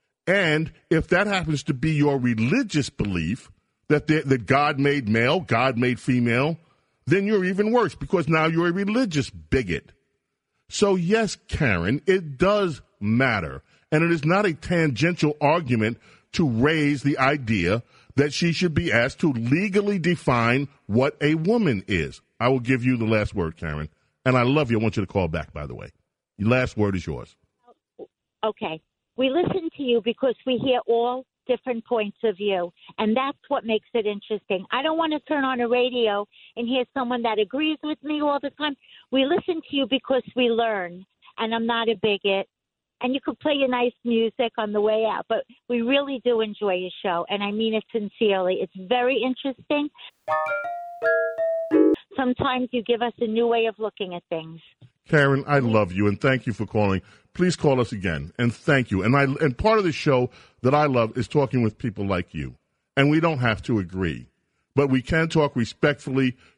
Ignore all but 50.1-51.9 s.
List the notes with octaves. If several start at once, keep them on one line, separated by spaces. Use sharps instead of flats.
D#5 G5 A#5 C#6 D#6 A6
D5 F6 D7
F5
A#4 E5 F6 G#6
E5
D#4 E4 F#4 G#4 A#4 C#5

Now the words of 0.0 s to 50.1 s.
And if that happens to be your religious belief that that God made male, God made female, then you're even worse because now you're a religious bigot. So yes, Karen, it does matter and it is not a tangential argument to raise the idea that she should be asked to legally define what a woman is. I will give you the last word, Karen. And I love you. I want you to call back, by the way. Your last word is yours. Okay. We listen to you because we hear all different points of view. And that's what makes it interesting. I don't want to turn on a radio and hear someone that agrees with me all the time. We listen to you because we learn. And I'm not a bigot and you could play your nice music on the way out. But we really do enjoy your show, and I mean it sincerely. It's very interesting.